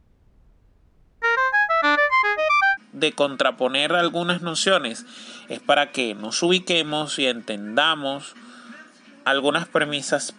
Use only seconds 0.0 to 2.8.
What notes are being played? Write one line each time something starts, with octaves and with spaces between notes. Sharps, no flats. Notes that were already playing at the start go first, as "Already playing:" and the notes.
A#4
C5
G#5
E5
D4
D5
C6
G#4
D#5
D6
G5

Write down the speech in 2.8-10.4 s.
de contraponer algunas nociones es para que nos ubiquemos y entendamos algunas premisas